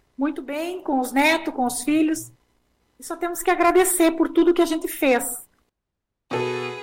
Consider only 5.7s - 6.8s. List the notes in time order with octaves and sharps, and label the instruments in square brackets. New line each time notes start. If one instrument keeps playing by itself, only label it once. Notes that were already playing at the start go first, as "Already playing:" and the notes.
[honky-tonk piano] B2 A4 [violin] G#4 B4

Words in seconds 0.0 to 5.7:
muito bem, com os netos, com os filhos. E só temos que agradecer por tudo que a gente fez.